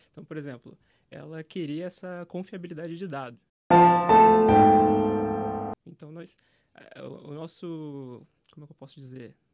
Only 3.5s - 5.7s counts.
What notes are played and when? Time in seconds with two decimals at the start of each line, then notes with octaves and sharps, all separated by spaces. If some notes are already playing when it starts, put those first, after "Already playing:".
3.70 F3 A5
4.09 A3 A5
4.48 G#2 G5